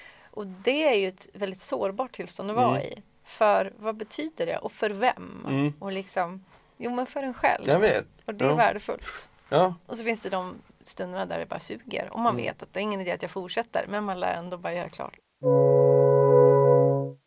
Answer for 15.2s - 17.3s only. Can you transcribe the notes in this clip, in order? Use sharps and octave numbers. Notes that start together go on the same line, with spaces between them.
C#3 B4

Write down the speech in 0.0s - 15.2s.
Och det är ju ett väldigt sårbart tillstånd att vara Mm. i. För vad betyder det och för vem? Mm. Och liksom, jo men för en själv. Jag vet. Och det är Ja. värdefullt. Ja. Och så finns det de stunderna där det bara suger. Och man Mm. vet att det är ingen idé att jag fortsätter. Men man lär ändå bara göra klart.